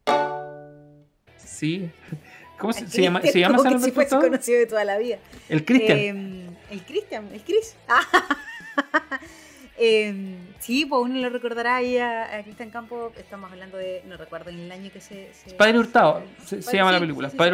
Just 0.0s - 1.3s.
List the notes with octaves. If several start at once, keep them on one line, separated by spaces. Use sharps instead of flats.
D3 D4 F#4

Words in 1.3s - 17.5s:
Sí. ¿Cómo se, llama? ¿Se llama San que si fuese conocido de toda la vida. El Cristian. Eh, el Cristian, el Chris. Ah. Eh, sí, pues uno lo recordará ahí a, a Cristian Campo. Estamos hablando de, no recuerdo en el año que se. se- Padre Hurtado, se, llama la película, sí, sí, Padre.